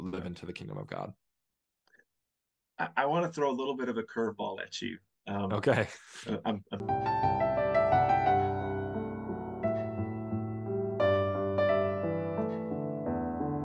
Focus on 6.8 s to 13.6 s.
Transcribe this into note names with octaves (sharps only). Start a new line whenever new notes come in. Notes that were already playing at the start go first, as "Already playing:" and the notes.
Already playing: A2 G3
C2 G5
A5
C2 G5
E5
G3 D5
E5
C2 F#5
G5
G2 F#5
G2
A3
F#3
A2 E5
A2
A2
G3
G2 D5
G2
D5
G2 E5
E3
A3
D3
E2
D3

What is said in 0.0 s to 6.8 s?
live into the kingdom of God. I, I want to throw a little bit of a curveball at you. Um, okay. I'm, I'm